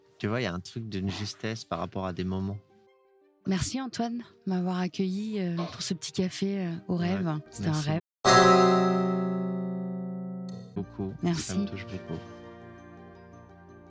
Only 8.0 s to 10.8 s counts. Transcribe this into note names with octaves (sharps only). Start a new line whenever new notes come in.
C3 F#3 C#5 D#5 E5 C6